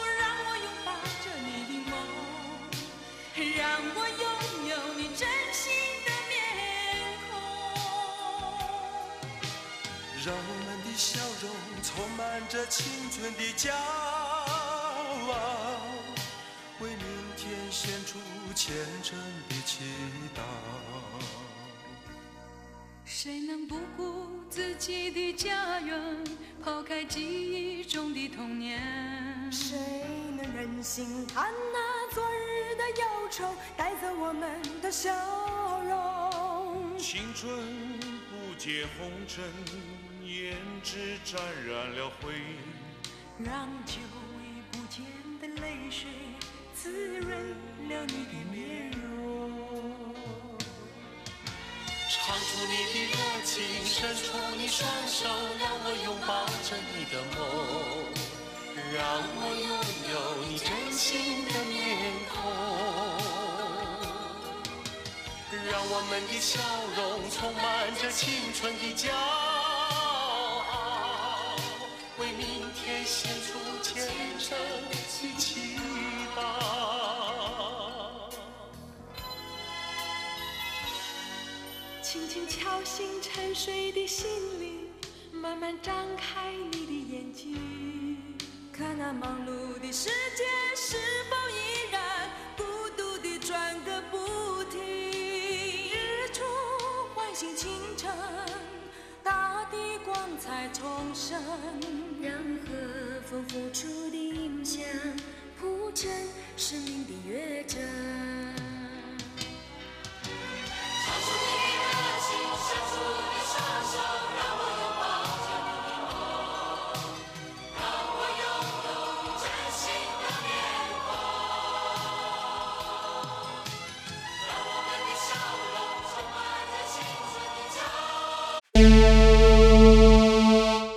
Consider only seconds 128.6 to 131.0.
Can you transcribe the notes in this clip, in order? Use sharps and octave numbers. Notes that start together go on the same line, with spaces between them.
F#1 A3 A4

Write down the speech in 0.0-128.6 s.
让笑容充满着青春的骄傲，为明天献出虔诚的祈祷。谁能不顾自己的家园，抛开记忆中的童年？谁能忍心看那昨日的忧愁带走我们的笑容？青春不解红尘，胭脂沾染了灰。让久违不见的泪水滋润了你的面容。唱出你的热情，伸出你双手，让我拥抱着你的梦，让我拥有你真心的面孔，让我们的笑容充满着青春的骄傲，献出虔诚的祈祷。轻轻敲醒沉睡的心灵，慢慢张开你的眼睛，看那忙碌的世界是否依然孤独地转个不停。日出唤醒清晨，大地光彩重生，让风付出的影响谱成生命的乐章。